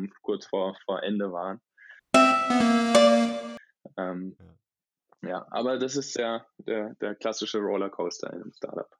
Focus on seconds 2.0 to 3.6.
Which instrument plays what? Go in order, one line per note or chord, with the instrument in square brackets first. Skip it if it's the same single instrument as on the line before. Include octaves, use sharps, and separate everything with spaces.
[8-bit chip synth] C4 [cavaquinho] E5
[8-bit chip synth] B3
A#3
[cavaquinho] D5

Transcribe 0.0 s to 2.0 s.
kurz vor, vor Ende waren.